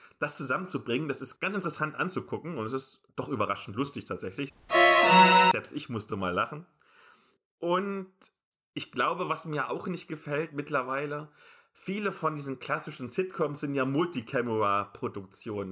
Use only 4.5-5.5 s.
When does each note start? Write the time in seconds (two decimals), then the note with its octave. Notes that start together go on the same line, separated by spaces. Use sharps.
4.70 F4 C#5 D#5 E5
5.04 F#3 B4 A#5 E6